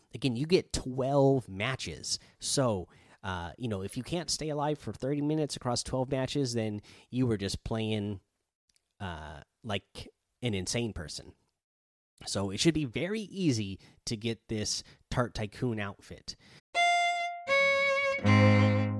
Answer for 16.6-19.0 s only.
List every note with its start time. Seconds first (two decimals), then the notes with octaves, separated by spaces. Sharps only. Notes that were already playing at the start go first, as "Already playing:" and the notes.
16.74 F5
17.47 C#5
18.21 G#2 C4